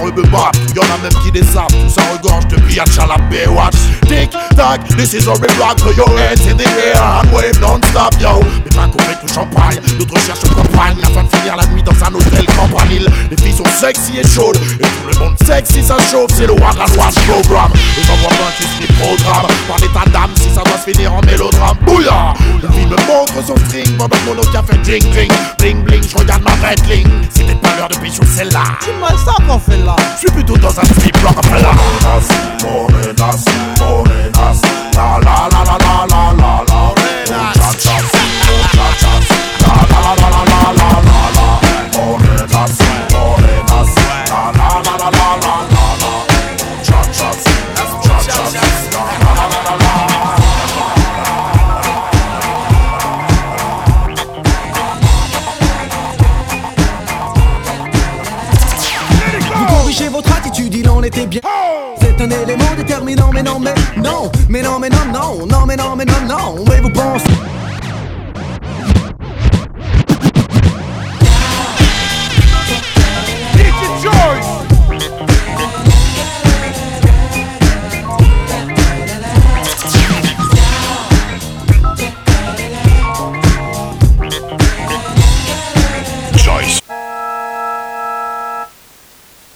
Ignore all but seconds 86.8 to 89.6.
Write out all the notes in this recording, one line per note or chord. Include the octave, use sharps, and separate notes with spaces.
A#3 E5 G#5 E6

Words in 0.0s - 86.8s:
rebebat. Y'en a même qui désarment, tout ça regorge de biatch à la Baywatch. Tic tac, this is how we rock, throw your hands in the wave non-stop, yo. Mais pas qu'on tout champagne, d'autres cherchent campagne afin de finir la nuit dans un hôtel campanile. Les filles sont sexy et chaudes, et tout le monde sexy, ça chauffe, c'est le Wag and Wash Program. Et j'en vois plein qui programme par l'état d'âme si ça doit se finir en mélodrame. Bouillard! La vie me montre son string pendant que mon autre fait ding ding. Bling bling, je regarde ma red T'es pas de là. Tu m'as ça qu'on fait là. Je suis plutôt dans un slip rock là. Mais non, mais non, non, non, mais non, mais non, non, mais vous pensez. Choice